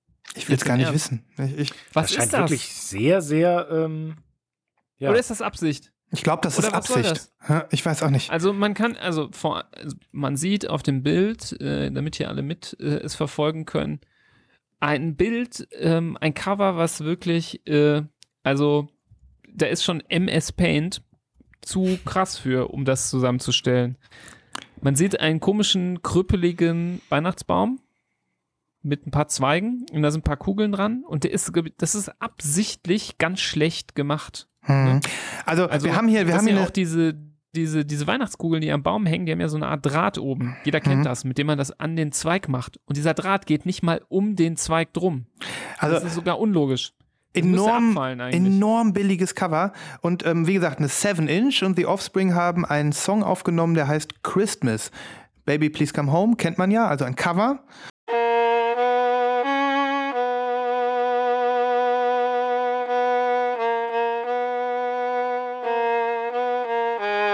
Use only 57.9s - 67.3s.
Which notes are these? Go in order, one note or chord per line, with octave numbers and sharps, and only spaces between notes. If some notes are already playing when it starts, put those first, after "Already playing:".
A#3
B3
C#4
B3
B3
A#3
A#3
B3
A#3
B3
A#3
G#3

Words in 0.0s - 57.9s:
Ich will es gar nicht Ernst? wissen. Ich, ich, Was Das scheint ist das? wirklich sehr, sehr. Ähm, ja. Oder ist das Absicht? ich glaube, das Oder ist was soll Absicht. Hä? Ich weiß auch nicht. Also man kann, also, vor, also man sieht auf dem Bild, äh, damit hier alle mit äh, es verfolgen können, ein Bild, ähm, ein Cover, was wirklich, äh, also da ist schon MS Paint zu krass für, um das zusammenzustellen. Man sieht einen komischen, krüppeligen Weihnachtsbaum mit ein paar Zweigen und da sind ein paar Kugeln dran und der ist, das ist absichtlich ganz schlecht gemacht. Hm. Also, Also wir haben hier, wir haben hier auch diese, diese, diese Weihnachtskugeln, die am Baum hängen, die haben ja so eine Art Draht oben. Jeder kennt Mhm. das, mit dem man das an den Zweig macht. Und dieser Draht geht nicht mal um den Zweig drum. das also ist sogar unlogisch. Das enorm, enorm billiges Cover. Und ähm, wie gesagt, eine 7-Inch und The Offspring haben einen Song aufgenommen, der heißt Christmas. Baby Please Come Home, kennt man ja, also ein Cover.